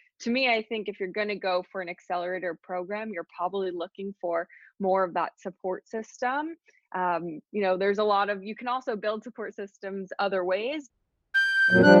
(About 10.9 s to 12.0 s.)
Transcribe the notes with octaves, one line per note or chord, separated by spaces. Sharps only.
G6
F2 A#2 F#3
F3 G3 D4 F#6